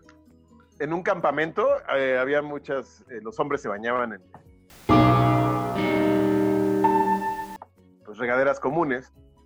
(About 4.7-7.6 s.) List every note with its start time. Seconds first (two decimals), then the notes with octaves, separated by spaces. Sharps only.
4.89 B1 G#4 C#5 D6
5.76 G3 D#4
6.84 A5